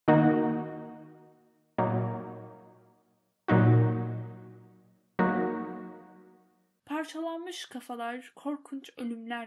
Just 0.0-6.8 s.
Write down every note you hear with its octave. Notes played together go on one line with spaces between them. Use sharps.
D#3 A#3 D#4 F#4
A#2 F#3 A#3 D#4
A#2 F#3 D#4 F#4
F#3 A#3 D#4 F#4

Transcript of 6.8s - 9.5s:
parçalanmış kafalar, korkunç ölümler